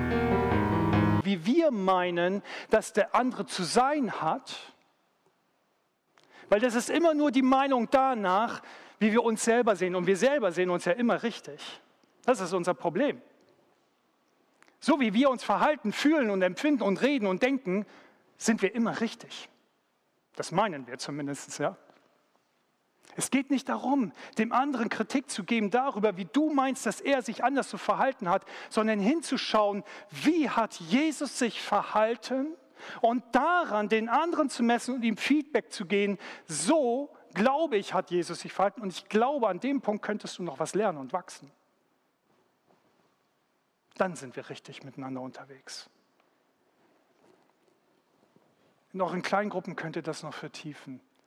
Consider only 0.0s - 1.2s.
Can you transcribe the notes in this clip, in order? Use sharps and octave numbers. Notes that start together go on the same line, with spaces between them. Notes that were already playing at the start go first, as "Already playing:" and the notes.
Already playing: E2 B2
A#3
G3
G#2
E3
G#2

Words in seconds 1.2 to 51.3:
wie wir meinen, dass der andere zu sein hat. Weil das ist immer nur die Meinung danach, wie wir uns selber sehen. Und wir selber sehen uns ja immer richtig. Das ist unser Problem. So wie wir uns verhalten, fühlen und empfinden und reden und denken, sind wir immer richtig. Das meinen wir zumindest, ja. Es geht nicht darum, dem anderen Kritik zu geben darüber, wie du meinst, dass er sich anders zu verhalten hat, sondern hinzuschauen, wie hat Jesus sich verhalten und daran den anderen zu messen und ihm Feedback zu geben. So, glaube ich, hat Jesus sich verhalten und ich glaube, an dem Punkt könntest du noch was lernen und wachsen dann sind wir richtig miteinander unterwegs. In Kleingruppen könnt ihr das noch vertiefen,